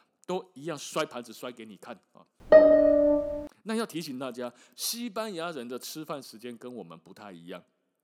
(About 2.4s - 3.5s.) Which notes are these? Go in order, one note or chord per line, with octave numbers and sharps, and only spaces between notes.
D4 D#5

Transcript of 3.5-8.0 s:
那要提醒大家，西班牙人的吃饭时间跟我们不太一样，